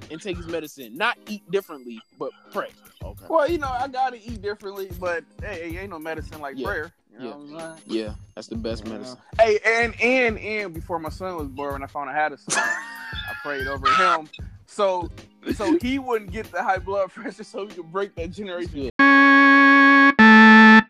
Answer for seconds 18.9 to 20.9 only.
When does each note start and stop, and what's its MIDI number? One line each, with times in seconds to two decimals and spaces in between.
18.99 20.10 61
20.19 20.79 57